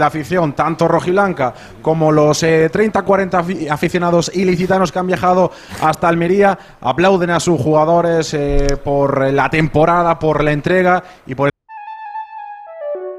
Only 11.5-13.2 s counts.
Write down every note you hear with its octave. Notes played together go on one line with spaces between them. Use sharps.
A5
G#5
A5
A5
G#5
A5
A5
G#5
E5
D5
F#4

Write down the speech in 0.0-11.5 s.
la afición, tanto rojiblanca como los 30-40 afi- aficionados ilicitanos que han viajado hasta Almería, aplauden a sus jugadores eh, por la temporada, por la entrega y por